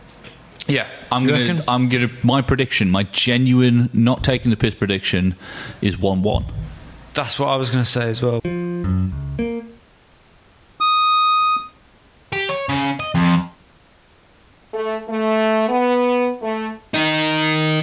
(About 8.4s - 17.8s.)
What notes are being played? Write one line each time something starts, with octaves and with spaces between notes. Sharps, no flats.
F3
F#2
C#2
A#3
D#6
G4
C#5
C#3
D#5
F2
A3
A3
B3
A3
D#3 D#4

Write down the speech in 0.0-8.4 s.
Yeah, I'm gonna. I'm gonna. My prediction, my genuine, not taking the piss prediction, is one-one. That's what I was going to say as well.